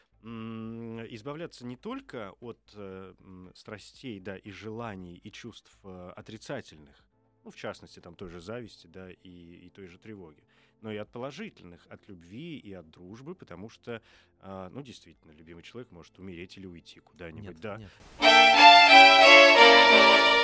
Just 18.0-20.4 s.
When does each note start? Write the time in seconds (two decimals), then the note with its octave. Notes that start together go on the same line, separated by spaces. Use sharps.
18.21 A#3 D4 A4 E5 G5
18.55 D4 G4 F5 A5
18.89 C#4 E4 G4 E5 G5
19.22 D4 F4 A4 C#5 E5
19.56 A#3 C#4 E4 A4 A#4 D5
19.89 A3 C#4 E4 G4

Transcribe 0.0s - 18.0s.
избавляться не только от э, страстей, да, и желаний, и чувств э, отрицательных, ну, в частности, там той же зависти, да, и, и той же тревоги, но и от положительных, от любви и от дружбы, потому что, э, ну, действительно, любимый человек может умереть или уйти куда-нибудь, нет, да, нет.